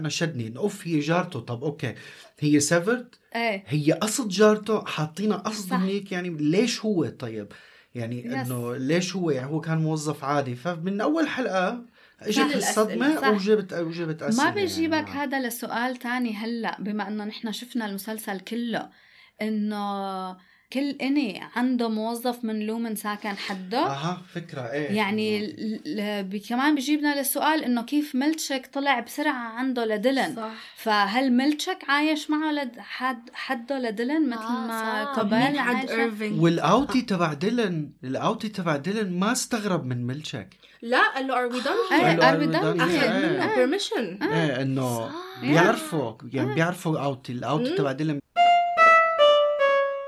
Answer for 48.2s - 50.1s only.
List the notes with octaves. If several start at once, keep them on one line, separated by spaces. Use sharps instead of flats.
F5
E5
D5
C#5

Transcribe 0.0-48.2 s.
أنا شدني إنه أوف هي جارته. طب أوكي. هي سيفرد إيه هي قصد جارته حاطينها قصد. هيك يعني ليش هو طيب يعني. إنه ليش هو يعني هو كان موظف عادي فمن أول حلقة إجت. الصدمة. وجبت وجبت أسئلة ما بيجيبك يعني. هذا لسؤال تاني هلأ بما إنه نحن شفنا المسلسل كله إنه كل innie عنده موظف من لومن ساكن حده. أها فكرة إيه. يعني ل- ل- كمان بيجيبنا للسؤال إنه كيف ميلتشيك طلع بسرعة عنده لديلن؟ صح. فهل ميلتشيك عايش معه لد حد حده لديلن مثل آه، ما. كوبيل مين عند؟ ايرفينج وال outie تبع ديلن ال outie تبع ديلن ما استغرب من ميلتشيك لا قال له are we are we done done? اخذ. منه permission إيه إنه بيعرفوا يعني بيعرفوا outie ال outie تبع ديلن